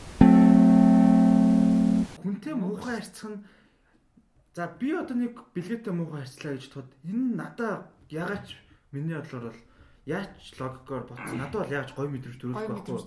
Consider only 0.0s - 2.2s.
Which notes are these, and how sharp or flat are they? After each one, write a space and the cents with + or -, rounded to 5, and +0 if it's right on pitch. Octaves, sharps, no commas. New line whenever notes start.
F#3 -30 A3 +0 C4 +0